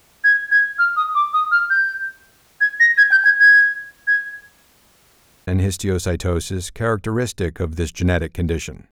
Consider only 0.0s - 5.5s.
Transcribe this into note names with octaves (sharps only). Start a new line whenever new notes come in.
G#6
G#6
F6
D#6
D6
D#6
F6
G6
G#6
A#6
G#6
G6
G#6
G#6
G#6